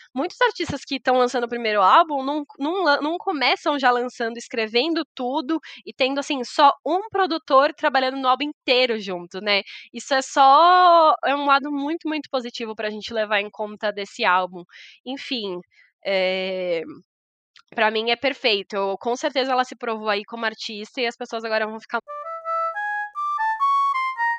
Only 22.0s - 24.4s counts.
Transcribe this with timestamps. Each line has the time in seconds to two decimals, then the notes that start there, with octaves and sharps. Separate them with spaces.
22.08 D5
22.24 E5
22.44 E5
22.75 G#5
23.16 D6
23.39 A5
23.61 C#6
23.94 C6
24.18 A#5